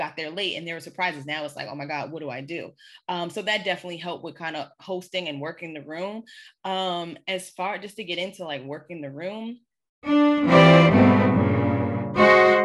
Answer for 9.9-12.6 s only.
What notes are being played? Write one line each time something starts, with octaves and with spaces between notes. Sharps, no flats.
D4
E3 C4 F4 G4 C5 D5
G#2 B2 G3 A3 B3 C4
G2 A#2 C#3
G#3 F#4 C5 D#5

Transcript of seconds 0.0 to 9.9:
got there late and there were surprises. Now it's like oh my god, what do I do? Um, so that definitely helped with kind of hosting and working the room. Um, as far just to get into like working the room